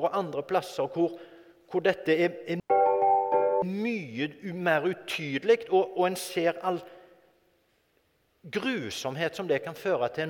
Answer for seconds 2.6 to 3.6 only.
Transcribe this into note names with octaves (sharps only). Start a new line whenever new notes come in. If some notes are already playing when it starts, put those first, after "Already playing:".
G4 B4 D5 G5
A5
G5
G4 B4 D5 A5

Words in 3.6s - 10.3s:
mye mer utydelig, og, og en ser all grusomhet som det kan føre til